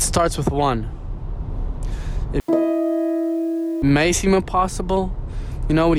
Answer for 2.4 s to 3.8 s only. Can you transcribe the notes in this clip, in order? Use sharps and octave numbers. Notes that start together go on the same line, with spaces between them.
E4 D#5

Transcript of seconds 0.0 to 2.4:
starts with one. It